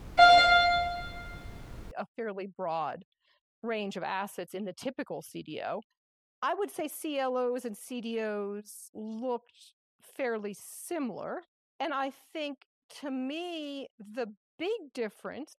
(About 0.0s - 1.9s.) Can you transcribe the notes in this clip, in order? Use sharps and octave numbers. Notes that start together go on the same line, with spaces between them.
F5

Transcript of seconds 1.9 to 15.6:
a, a fairly broad range of assets in the typical CDO. I would say CLOs and CDOs looked fairly similar, and I think to me the big difference